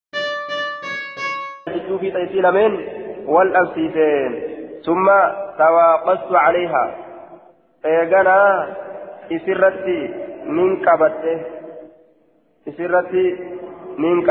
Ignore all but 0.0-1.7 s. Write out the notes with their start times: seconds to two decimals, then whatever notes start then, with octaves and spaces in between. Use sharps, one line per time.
0.14 D5
0.49 D5
0.83 C#5
1.17 C#5